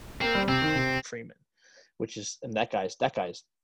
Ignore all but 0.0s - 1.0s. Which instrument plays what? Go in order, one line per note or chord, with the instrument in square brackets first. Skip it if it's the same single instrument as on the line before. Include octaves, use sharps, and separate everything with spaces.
[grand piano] A#3 [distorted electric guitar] C4
[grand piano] G3
[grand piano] C3 [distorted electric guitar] C4
[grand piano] D#3
C3